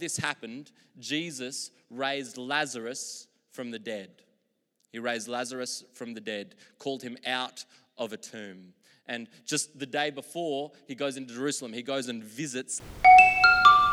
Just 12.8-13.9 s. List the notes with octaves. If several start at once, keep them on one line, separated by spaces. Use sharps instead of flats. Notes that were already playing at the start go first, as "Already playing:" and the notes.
F#5
E7
F6
D6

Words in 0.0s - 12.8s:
this happened, Jesus raised Lazarus from the dead. He raised Lazarus from the dead, called him out of a tomb. And just the day before he goes into Jerusalem, he goes and visits